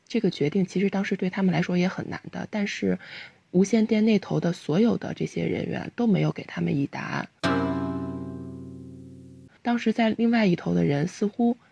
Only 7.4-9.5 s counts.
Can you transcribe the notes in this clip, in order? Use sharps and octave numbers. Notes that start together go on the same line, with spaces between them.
F#2 C3 E4 C5 B5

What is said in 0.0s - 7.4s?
这个决定其实当时对他们来说也很难的，但是无线电那头的所有的这些人员都没有给他们以答案。